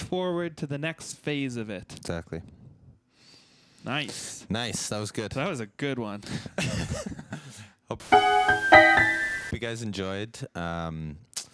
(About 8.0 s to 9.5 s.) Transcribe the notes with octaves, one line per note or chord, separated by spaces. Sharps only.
G#4 F#5
G6
D#5 F#5 G5 G6 A#6 B6
A6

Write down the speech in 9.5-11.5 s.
you guys enjoyed. Um,